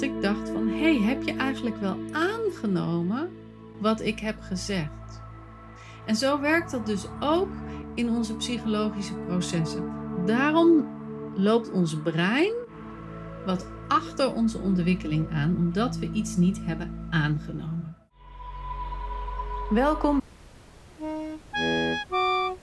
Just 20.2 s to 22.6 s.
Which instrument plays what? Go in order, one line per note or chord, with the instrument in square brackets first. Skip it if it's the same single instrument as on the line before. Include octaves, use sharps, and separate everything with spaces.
[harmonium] D#4
[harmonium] E2 [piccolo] G#5
[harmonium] F#4 [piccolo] D6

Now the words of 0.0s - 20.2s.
ik dacht van, hé, hey, heb je eigenlijk wel aangenomen wat ik heb gezegd? En zo werkt dat dus ook in onze psychologische processen. Daarom loopt ons brein wat achter onze ontwikkeling aan, omdat we iets niet hebben aangenomen. Welkom